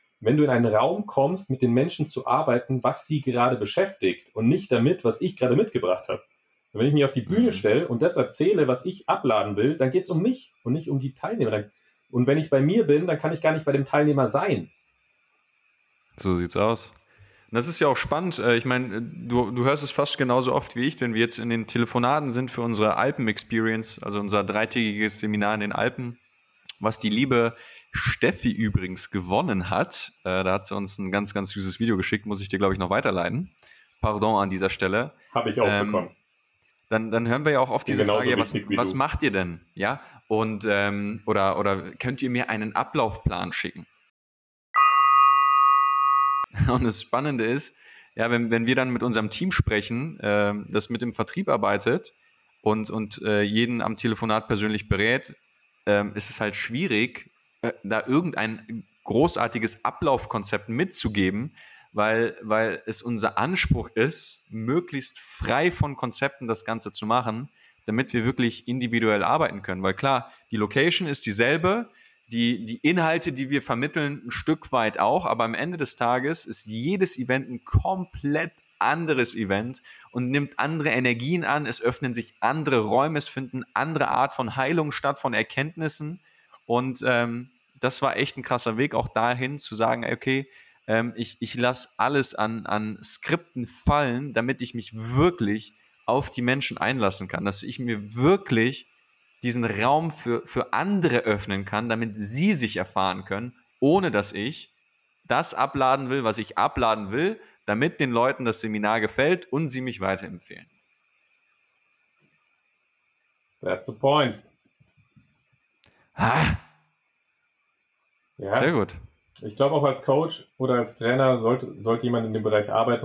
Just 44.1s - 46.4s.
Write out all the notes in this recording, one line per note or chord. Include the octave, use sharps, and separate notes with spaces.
C#6 D#6 B6